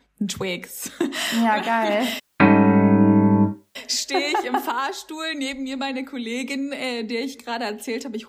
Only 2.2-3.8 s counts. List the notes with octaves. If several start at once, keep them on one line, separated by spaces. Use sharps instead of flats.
G#2 G3 A3 C#4 D#4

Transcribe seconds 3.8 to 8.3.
Stehe ich im Fahrstuhl, neben mir meine Kollegin, äh, der ich gerade erzählt habe, ich